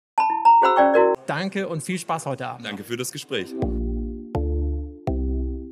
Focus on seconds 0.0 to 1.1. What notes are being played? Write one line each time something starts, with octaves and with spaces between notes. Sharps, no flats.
A5 B5
E4
A#5
F#4 G#4 C5 F#5 B5 E6
C#4 D5 G5 C#6
E4 F#4 A#4 D5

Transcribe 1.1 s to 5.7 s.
Danke und viel Spaß heute Abend. Danke für das Gespräch.